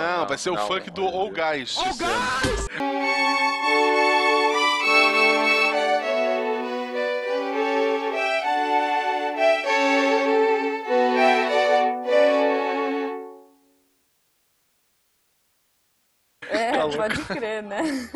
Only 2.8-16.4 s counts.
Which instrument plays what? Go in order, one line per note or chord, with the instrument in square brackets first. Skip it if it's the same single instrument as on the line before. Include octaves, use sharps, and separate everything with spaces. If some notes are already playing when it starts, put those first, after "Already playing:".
Already playing: [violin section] C#4 G4
A5 C#6
D4 F#4 A4 A5 C#6
A5 C#6
B5 D6
A3 D4 G4 C#6 E6
C#6 E6
C#6 E6
D5 F#5
B3 F#4 A4 C#5 E5
A4
B4
B4 D5
C#4 G4 B4
A4 C#5
E5 G5
D4 F#4 A4 F#5 A5
E5 G5
C#4 G4 A4 C#5
A4
B3 F#4 A4 B4
E5 G5
D5 F#5
C#4 F#4 A4 B4 D5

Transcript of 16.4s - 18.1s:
É, Tá pode crer, né?